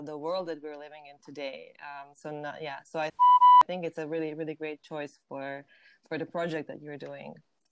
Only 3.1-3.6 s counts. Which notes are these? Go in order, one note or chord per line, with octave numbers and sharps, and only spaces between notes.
B5
B5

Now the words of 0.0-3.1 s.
the world that we're living in today um, so not, yeah so i